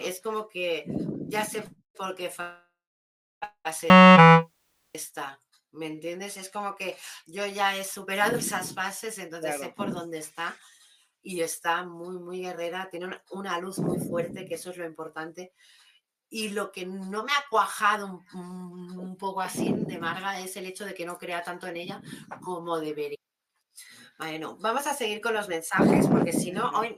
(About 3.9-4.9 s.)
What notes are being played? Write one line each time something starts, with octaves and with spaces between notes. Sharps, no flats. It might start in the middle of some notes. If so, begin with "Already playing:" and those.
Already playing: F#3
E3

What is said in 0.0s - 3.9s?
es como que ya sé por qué fase